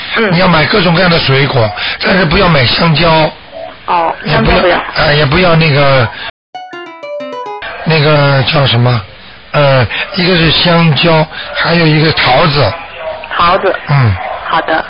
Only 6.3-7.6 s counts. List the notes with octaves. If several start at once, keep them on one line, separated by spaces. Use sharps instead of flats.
F#5
F4
E4
D5
C4
B4
G#4